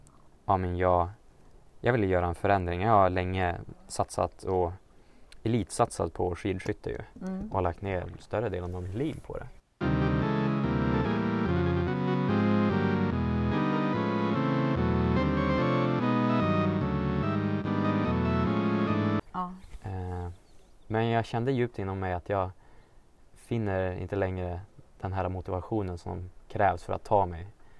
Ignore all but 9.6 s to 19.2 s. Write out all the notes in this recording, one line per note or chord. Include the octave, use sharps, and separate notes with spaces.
D2 C3 D#3 G3 F4
G4
C#3 E3 G#3 A4
D2 C3 E3 G3 A#3
A4
A2 E3 G3 A#3 G#4
F2 C#3 F3 G4
F#4
G#4
G4
C#3 F#3 B3 F#4
F#4
G#2 F3 G#3 C4 G4
G2 D3 F#3 A#3 G4
E2 B2 G#3
D3 G3 B3 D#4 G#4
A#4
A2 F3 G#3 C#4 B4
C#3 E3 A3 C4
E2 B2 F#3 A3
D#2 D3 G3 C4 C5
C#5
C5
C3 F3 A3 D4 C#5
B2 G#3 B3 D#4
E5
G2 D#3 F#3 D#5
D2 C#3 F#3 A3
G#2 D#3 G3 E5
G#2 D#3 G3 B3 D4
D#5
E2 B2 F#3 A3 D#5
E5
A2 F3 G#3 C#4
G#2 E3 A3 D4 D#5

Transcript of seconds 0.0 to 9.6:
ja, men jag, jag ville göra en förändring. Jag har länge satsat och elitsatsat på skidskytte ju Mm. och har lagt ner större delen av mitt liv på det.